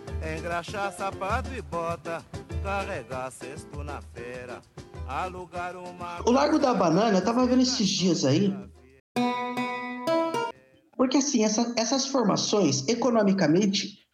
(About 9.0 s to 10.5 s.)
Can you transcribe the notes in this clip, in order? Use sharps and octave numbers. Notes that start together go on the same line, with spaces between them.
B3
B3
E4
A#4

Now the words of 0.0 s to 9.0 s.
Engraxar sapato e bota, carregar cesto na feira. Alugar uma. O Largo da Banana, eu tava vendo esses dias aí.